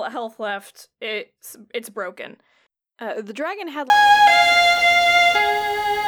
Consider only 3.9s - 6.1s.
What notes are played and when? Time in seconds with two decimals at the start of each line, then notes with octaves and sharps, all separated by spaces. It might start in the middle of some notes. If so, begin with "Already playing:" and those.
Already playing: G#5
4.27 F5
4.80 F5
5.35 G#4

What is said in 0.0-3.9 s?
health left, it's it's broken. Uh, the dragon had